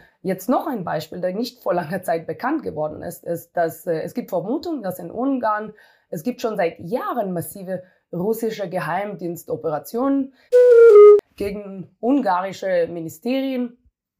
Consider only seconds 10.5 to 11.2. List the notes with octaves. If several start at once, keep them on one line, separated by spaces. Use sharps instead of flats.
B4
A#4
G#4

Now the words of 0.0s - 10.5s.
Jetzt noch ein Beispiel, der nicht vor langer Zeit bekannt geworden ist, ist, dass es gibt Vermutungen, dass in Ungarn es gibt schon seit Jahren massive russische Geheimdienstoperationen